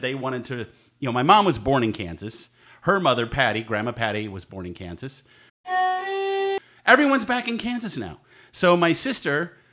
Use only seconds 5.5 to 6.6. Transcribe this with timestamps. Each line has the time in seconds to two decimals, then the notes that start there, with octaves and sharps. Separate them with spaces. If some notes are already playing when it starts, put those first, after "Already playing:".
5.66 F#4
6.00 G4